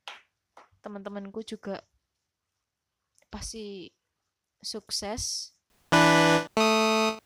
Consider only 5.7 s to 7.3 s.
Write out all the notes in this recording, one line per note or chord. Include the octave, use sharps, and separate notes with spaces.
E3 D4 B4
A3 D#6